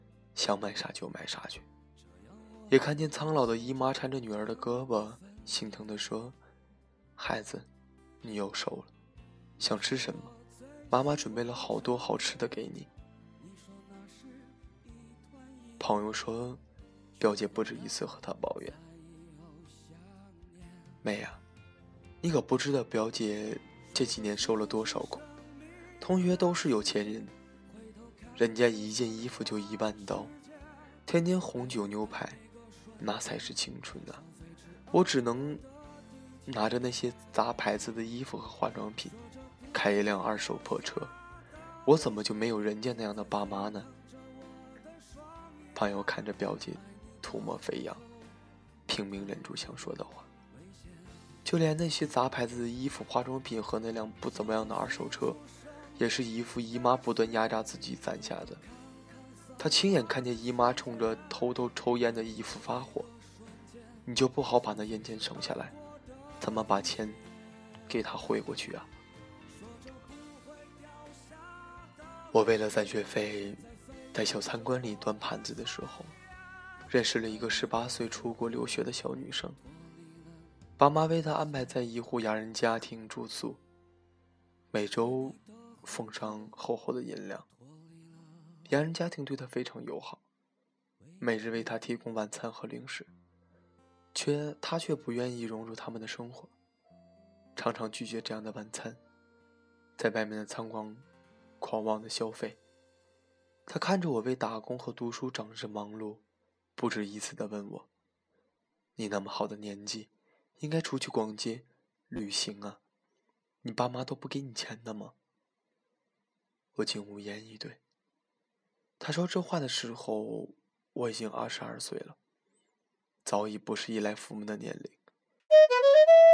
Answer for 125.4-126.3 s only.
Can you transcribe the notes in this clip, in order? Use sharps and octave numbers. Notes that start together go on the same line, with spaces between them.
D#5
B4
C#5
D#5
E5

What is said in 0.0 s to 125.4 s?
想买啥就买啥去。也看见苍老的姨妈搀着女儿的胳膊，心疼地说：“孩子。”你又瘦了，想吃什么？妈妈准备了好多好吃的给你。朋友说，表姐不止一次和他抱怨。妹啊，你可不知道表姐这几年受了多少苦。同学都是有钱人，人家一件衣服就一万刀，天天红酒牛排，那才是青春啊！我只能拿着那些杂牌子的衣服和化妆品，开一辆二手破车。我怎么就没有人家那样的爸妈呢？朋友看着表姐吐沫飞扬，拼命忍住想说的话。就连那些杂牌子的衣服、化妆品和那辆不怎么样的二手车，也是姨父姨妈不断压榨自己攒下的。他亲眼看见姨妈冲着偷偷抽烟的姨父发火：“你就不好把那烟钱省下来，怎么把钱给他汇过去啊？”我为了攒学费，在小餐馆里端盘子的时候，认识了一个十八岁出国留学的小女生。爸妈为她安排在一户洋人家庭住宿，每周奉上厚厚的银两。洋人家庭对她非常友好，每日为她提供晚餐和零食，却他却不愿意融入他们的生活，常常拒绝这样的晚餐，在外面的餐馆狂妄的消费。他看着我为打工和读书整日忙碌，不止一次的问我：“你那么好的年纪。”应该出去逛街、旅行啊！你爸妈都不给你钱的吗？我竟无言以对。他说这话的时候，我已经二十二岁了，早已不是依赖父母的年龄。